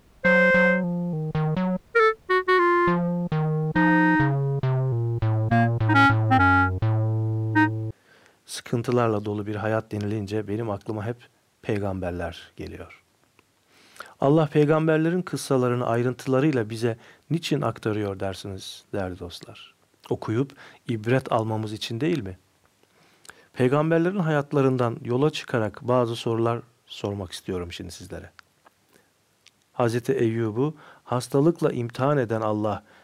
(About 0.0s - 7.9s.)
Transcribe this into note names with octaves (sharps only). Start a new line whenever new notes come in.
F#3 C5
F#3
F3
D#3
D#3
F#3
A#4
A4
F#4
F#4
F4
F3
D#3
F3 D#4
C#3
C3
A#2
A2
A#2 A#3
A2
D#4
C#4
A2
C4
F#2 C#4
A2
D#4